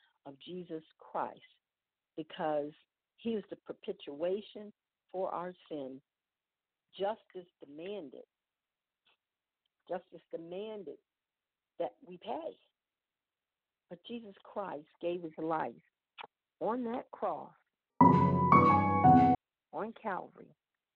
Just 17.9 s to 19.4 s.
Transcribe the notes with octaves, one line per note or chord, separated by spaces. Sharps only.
F#2 C#3 F3 B5
G2 E3 C#6
G#5
E2 C3 E3 F#5